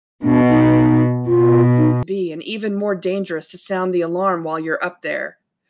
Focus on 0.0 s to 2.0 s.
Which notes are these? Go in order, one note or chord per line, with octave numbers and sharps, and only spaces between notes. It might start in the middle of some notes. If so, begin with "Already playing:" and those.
B2 D4
D#4
B2 F4
D#4